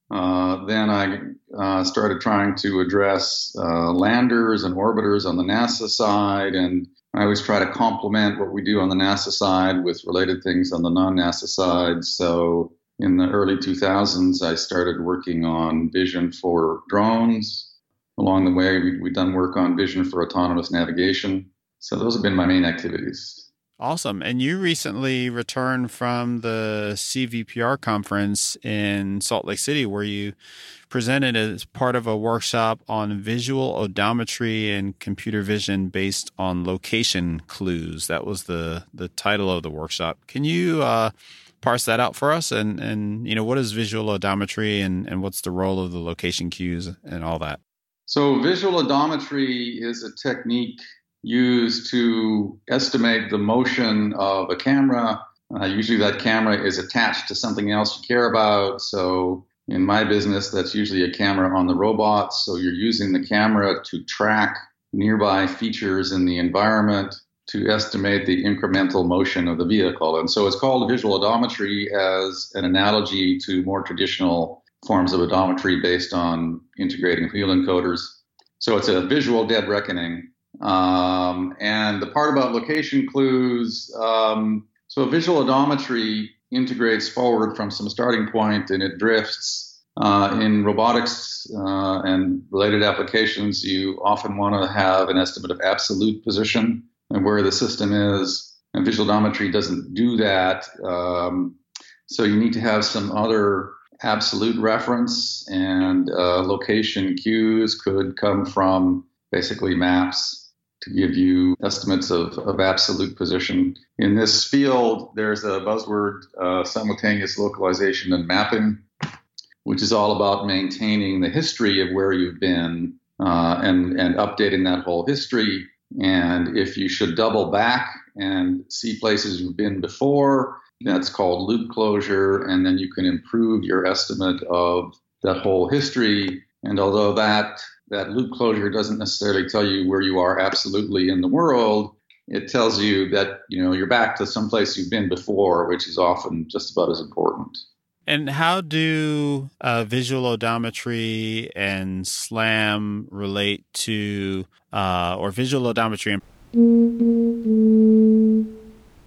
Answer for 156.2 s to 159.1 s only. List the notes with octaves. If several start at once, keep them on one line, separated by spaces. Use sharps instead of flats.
A#3
A#3
A3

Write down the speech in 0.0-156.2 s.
Uh, then I uh, started trying to address uh, landers and orbiters on the NASA side and I always try to complement what we do on the NASA side with related things on the non NASA side. So in the early 2000s, I started working on vision for drones. Along the way, we, have done work on vision for autonomous navigation. So those have been my main activities. Awesome. And you recently returned from the CVPR conference in Salt Lake City, where you presented as part of a workshop on visual odometry and computer vision based on location clues. That was the, the title of the workshop. Can you uh, parse that out for us? And, and, you know, what is visual odometry and, and what's the role of the location cues and all that? So, visual odometry is a technique used to estimate the motion of a camera. Uh, usually, that camera is attached to something else you care about. So, in my business, that's usually a camera on the robot. So, you're using the camera to track nearby features in the environment to estimate the incremental motion of the vehicle. And so, it's called visual odometry as an analogy to more traditional forms of odometry based on integrating wheel encoders. So, it's a visual dead reckoning um, and the part about location clues, um, so visual odometry integrates forward from some starting point and it drifts. Uh, in robotics uh, and related applications, you often want to have an estimate of absolute position and where the system is. And visual odometry doesn't do that. Um, so you need to have some other absolute reference, and uh, location cues could come from basically maps to give you estimates of, of absolute position. In this field, there's a buzzword uh, simultaneous localization and mapping, which is all about maintaining the history of where you've been uh, and, and updating that whole history. And if you should double back and see places you've been before, that's called loop closure. And then you can improve your estimate of that whole history. And although that that loop closure doesn't necessarily tell you where you are absolutely in the world. It tells you that you know you're back to some place you've been before, which is often just about as important. And how do uh, visual odometry and SLAM relate to, uh, or visual odometry in